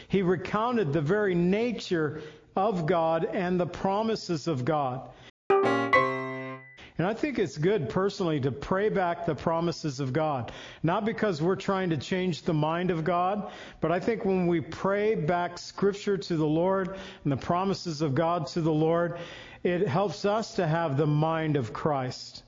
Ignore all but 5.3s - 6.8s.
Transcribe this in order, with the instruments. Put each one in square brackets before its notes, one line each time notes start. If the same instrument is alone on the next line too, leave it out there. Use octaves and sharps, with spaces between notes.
[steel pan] G4
[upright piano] A#2 C#4
[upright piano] C3 C5 B6 [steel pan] C#6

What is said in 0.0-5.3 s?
He recounted the very nature of God and the promises of God.